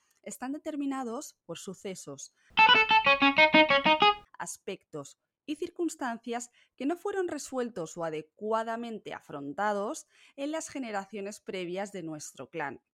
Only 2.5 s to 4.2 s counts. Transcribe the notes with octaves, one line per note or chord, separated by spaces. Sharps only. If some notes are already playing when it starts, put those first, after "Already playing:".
A4
B4
A4
A4
C#4
C#4
D#4
D#4
C#4
D#4
G#4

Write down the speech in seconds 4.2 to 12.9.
aspectos y circunstancias que no fueron resueltos o adecuadamente afrontados en las generaciones previas de nuestro clan.